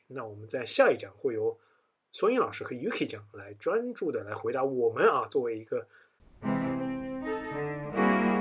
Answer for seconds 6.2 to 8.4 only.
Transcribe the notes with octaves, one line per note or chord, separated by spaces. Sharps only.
C3 E3 G#3 C4
C4
D#4 A4
D3
G3 A#3 C4 E4 F#4 G#4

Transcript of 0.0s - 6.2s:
那我们在下一讲会由 孙英老师和 UK 讲来专注的来回答我们啊，作为一个